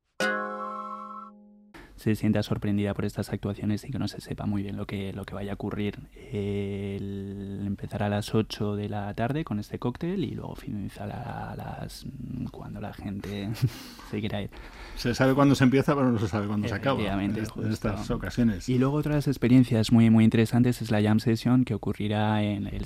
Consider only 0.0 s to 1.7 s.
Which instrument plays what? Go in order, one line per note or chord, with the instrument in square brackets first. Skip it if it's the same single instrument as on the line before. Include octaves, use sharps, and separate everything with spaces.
[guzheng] G#3 F#4 G#4 [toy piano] C5 [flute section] C6 C#6 E6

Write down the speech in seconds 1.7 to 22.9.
se sienta sorprendida por estas actuaciones y que no se sepa muy bien lo que, lo que vaya a ocurrir. El empezará a las 8 de la tarde con este cóctel y luego finalizará a las cuando la gente se quiera ir. Se sabe cuándo se empieza, pero no se sabe cuándo se acaba. En, estas ocasiones. Y luego otras experiencias muy, muy interesantes es la Jam Session que ocurrirá en el